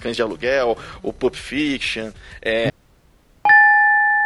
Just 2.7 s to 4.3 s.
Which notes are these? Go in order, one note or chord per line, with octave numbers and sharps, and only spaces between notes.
G#5 A6